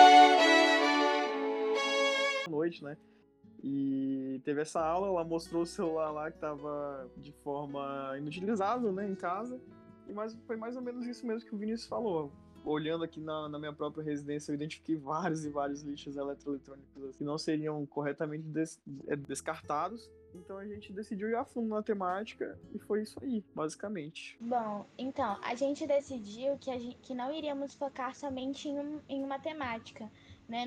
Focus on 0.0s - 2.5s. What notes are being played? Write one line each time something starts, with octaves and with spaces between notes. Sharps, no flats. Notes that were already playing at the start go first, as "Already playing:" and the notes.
Already playing: D4 F#4 A4 F#5
D4 E4 F#4 A4 E5
D4 D5
A3 C#4 E4 A4
C#5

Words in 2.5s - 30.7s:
noite, né? E teve essa aula, ela mostrou o celular lá que estava de forma inutilizável, né, em casa. E mais, foi mais ou menos isso mesmo que o Vinícius falou. Olhando aqui na, na minha própria residência, eu identifiquei vários e vários lixos eletroeletrônicos que não seriam corretamente des, é, descartados então a gente decidiu ir a fundo na temática e foi isso aí, basicamente. Bom, então, a gente decidiu que, gente, que não iríamos focar somente em, um, em uma temática. Né?